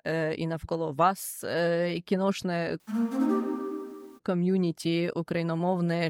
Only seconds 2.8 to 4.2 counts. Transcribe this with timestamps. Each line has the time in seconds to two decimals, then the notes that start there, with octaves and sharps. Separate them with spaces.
2.88 A3
2.93 A#3
3.11 C4
3.20 D#4
3.29 G4